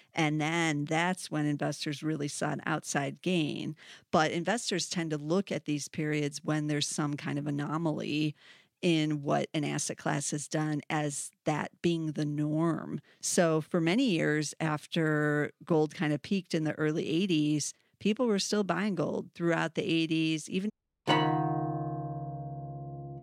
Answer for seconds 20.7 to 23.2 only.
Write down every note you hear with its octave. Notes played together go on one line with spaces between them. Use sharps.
C#2 D#3 F#5 B5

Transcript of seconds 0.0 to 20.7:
And then that's when investors really saw an outside gain. But investors tend to look at these periods when there's some kind of anomaly in what an asset class has done as that being the norm. So for many years after gold kind of peaked in the early 80s, people were still buying gold throughout the 80s, even